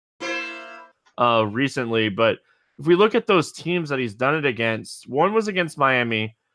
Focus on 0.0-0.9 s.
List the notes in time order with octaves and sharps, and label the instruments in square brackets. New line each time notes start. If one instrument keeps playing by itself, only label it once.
[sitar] A#3 E4 C5